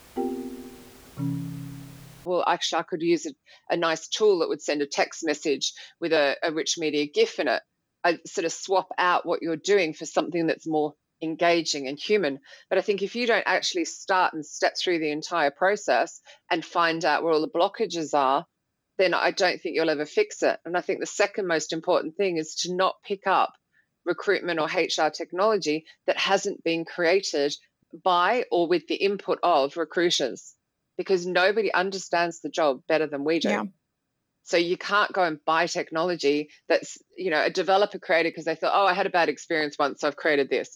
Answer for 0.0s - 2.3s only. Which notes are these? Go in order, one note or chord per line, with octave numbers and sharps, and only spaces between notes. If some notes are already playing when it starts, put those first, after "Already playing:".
B3 C4 F4 G4 A#4 G5
C3 E3 C#4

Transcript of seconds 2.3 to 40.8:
Well, actually, I could use a, a nice tool that would send a text message with a, a rich media GIF in it. I sort of swap out what you're doing for something that's more engaging and human. But I think if you don't actually start and step through the entire process and find out where all the blockages are, then I don't think you'll ever fix it. And I think the second most important thing is to not pick up recruitment or HR technology that hasn't been created by or with the input of recruiters because nobody understands the job better than we do. Yeah. So you can't go and buy technology that's, you know, a developer created because they thought, oh, I had a bad experience once, so I've created this,